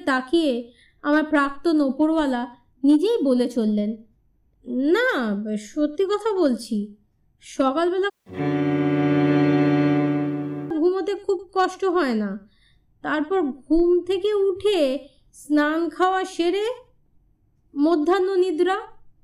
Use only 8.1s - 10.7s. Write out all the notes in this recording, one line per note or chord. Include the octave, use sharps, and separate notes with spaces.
F#2 D3